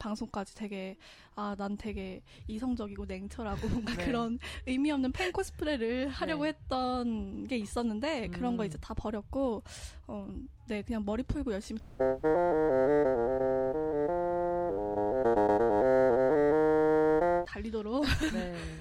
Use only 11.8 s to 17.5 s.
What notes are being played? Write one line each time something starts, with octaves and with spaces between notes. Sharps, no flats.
C3
D#3
F3
D#3
C3
D3
C3
A#2
C3
C3
D#3
D3
F3
G2
G#2
G#2
C3
A#2
G#2
G#2
A#2
G#2
C3
A#2
C3
D#3
D3
D#3
F3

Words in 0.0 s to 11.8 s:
방송까지 되게 아난 되게 이성적이고 냉철하고 뭔가 네. 그런 의미 없는 팬 코스프레를 하려고 네. 했던 게 있었는데 그런 거 음. 이제 다 버렸고 어, 네 그냥 머리 풀고 열심히